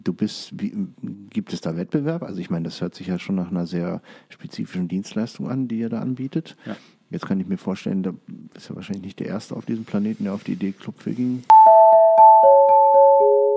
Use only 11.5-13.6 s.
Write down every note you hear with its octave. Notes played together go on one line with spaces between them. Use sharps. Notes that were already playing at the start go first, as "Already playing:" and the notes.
Already playing: A5
E5
E5
A5
C#5
A5
C#5
G#4